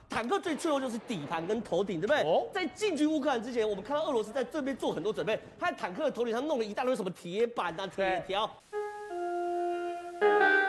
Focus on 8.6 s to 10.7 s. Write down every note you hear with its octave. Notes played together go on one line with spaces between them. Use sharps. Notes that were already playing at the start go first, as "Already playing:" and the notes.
G#4
F4
G#4
G4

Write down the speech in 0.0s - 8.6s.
坦克最脆弱就是底盘跟头顶，对不对？哦，在进军乌克兰之前，我们看到俄罗斯在这边做很多准备，他在坦克的头顶上弄了一大堆什么铁板啊、铁条。